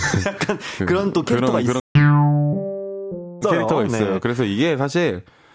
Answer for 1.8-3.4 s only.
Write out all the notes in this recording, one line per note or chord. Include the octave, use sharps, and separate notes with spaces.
D3
G3
F3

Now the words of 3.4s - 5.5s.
그런 캐릭터가 있어요. 네. 그래서 이게 사실